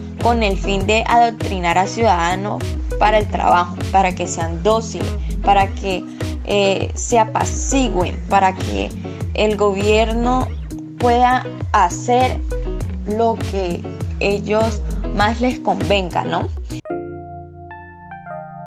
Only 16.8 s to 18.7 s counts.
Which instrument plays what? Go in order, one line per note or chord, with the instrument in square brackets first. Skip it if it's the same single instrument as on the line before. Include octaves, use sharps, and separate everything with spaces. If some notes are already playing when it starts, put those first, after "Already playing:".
[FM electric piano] D#5
F2 D3 F3 F5
A5
G5
F5
D#5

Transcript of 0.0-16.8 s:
con el fin de adoctrinar a ciudadanos para el trabajo, para que sean dóciles, para que eh, se apacigüen, para que el gobierno pueda hacer lo que ellos más les convenga, ¿no?